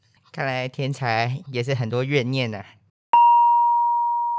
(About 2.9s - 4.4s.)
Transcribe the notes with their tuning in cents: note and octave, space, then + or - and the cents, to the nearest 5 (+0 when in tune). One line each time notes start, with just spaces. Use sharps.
A#5 +30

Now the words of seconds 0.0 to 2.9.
看来天才也是很多怨念呢。